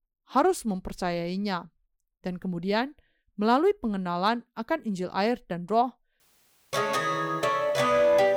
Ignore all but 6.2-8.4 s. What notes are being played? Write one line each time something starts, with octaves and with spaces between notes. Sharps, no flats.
G#3 A3 C#4 C#5
D#3 E3 G#4 C#5
C#4 A4 D5 E5
B3 D4 E4 B4
G4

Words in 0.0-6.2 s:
harus mempercayainya. Dan kemudian, melalui pengenalan akan Injil air dan roh,